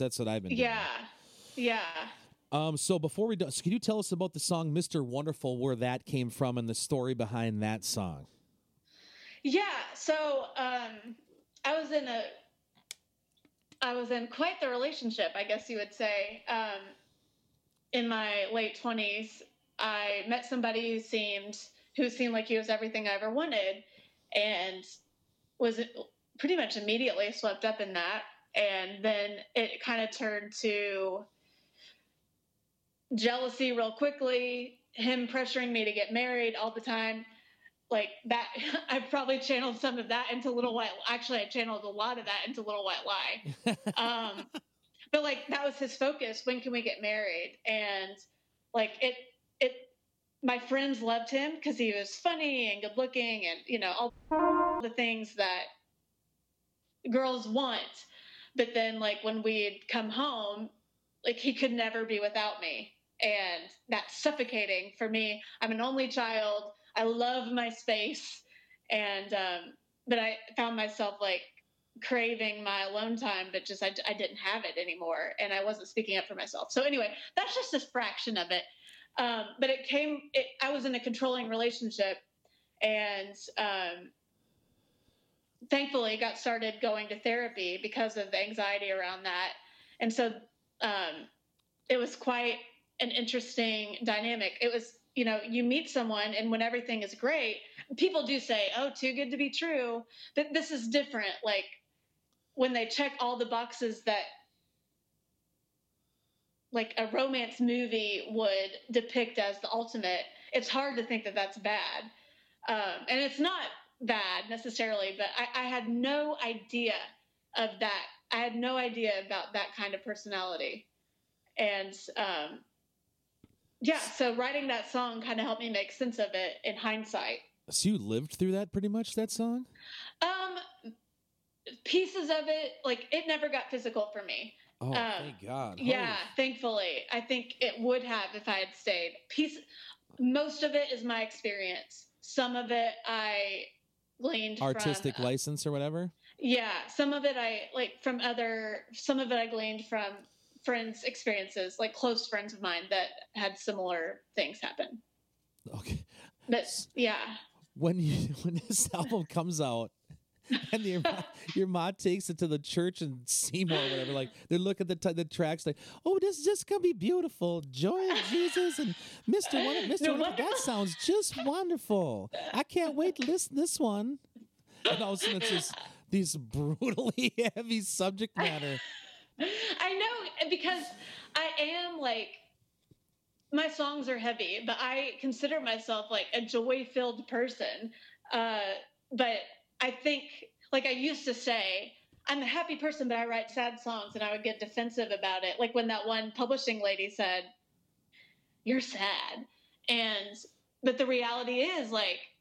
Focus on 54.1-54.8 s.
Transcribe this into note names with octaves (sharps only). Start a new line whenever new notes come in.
D#4
F4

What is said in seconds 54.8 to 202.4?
the things that girls want. But then like when we'd come home like he could never be without me and that's suffocating for me. I'm an only child. I love my space. And um but i found myself like craving my alone time but just I, I didn't have it anymore and i wasn't speaking up for myself. So anyway that's just a fraction of it. Um, but it came it, i was in a controlling relationship and um, thankfully got started going to therapy because of the anxiety around that. And so um, it was quite an interesting dynamic. It was you know you meet someone and when everything is great people do say oh too good to be true. But this is different like when they check all the boxes that like a romance movie would depict as the ultimate it's hard to think that that's bad. Um, and it's not bad necessarily but I, I had no idea of that. I had no idea about that kind of personality. And um, yeah so writing that song kind of helped me make sense of it in hindsight So you lived through that pretty much. That song. um pieces of it like it never got physical for me Oh, Um, thank God. Yeah, Holy- thankfully. I think it would have if I had stayed. Piece most of it is my experience. Some of it I gleaned artistic from license or whatever. Yeah, some of it I like from other some of it I gleaned from friends' experiences, like close friends of mine that had similar things happen. Okay. But yeah. When you when this album comes out. And your mom, your mom takes it to the church and Seymour, or whatever. Like they look at the t- the tracks, like, "Oh, this is just gonna be beautiful, joy of Jesus and Mister Wonder, Mister No wonder- That sounds just wonderful. I can't wait to listen to this one." And all of a sudden, it's just these brutally heavy subject matter. I because I am like my songs are heavy, but I consider myself like a joy-filled person. Uh, but I think, like I used to say, I'm a happy person, but I write sad songs, and I would get defensive about it. Like when that one publishing lady said, "You're sad," and but the reality is, like